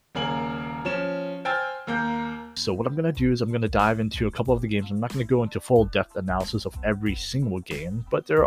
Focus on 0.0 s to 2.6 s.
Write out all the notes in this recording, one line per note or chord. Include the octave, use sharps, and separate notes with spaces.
D#1 C#3 A#3 G#5 F#7
F3 C#4 E7
C5 G5 G#5 E6 F6 A6
D#2 A#3 G6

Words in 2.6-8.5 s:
So, what I'm going to do is I'm going to dive into a couple of the games. I'm not going to go into full depth analysis of every single game, but there